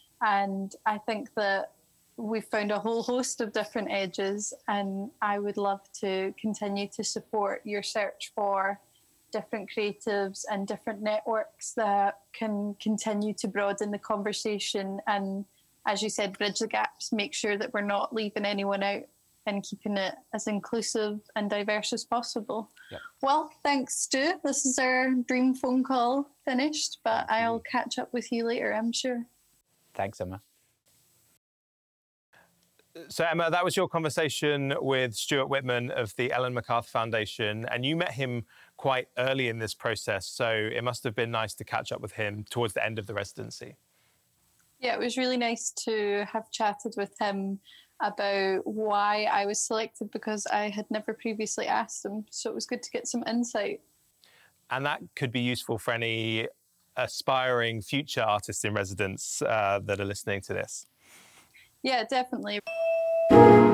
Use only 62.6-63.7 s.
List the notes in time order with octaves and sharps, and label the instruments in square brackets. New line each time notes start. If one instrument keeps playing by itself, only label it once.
[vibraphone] E5
[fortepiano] G2 A#2 [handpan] F4 A#4 [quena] G#4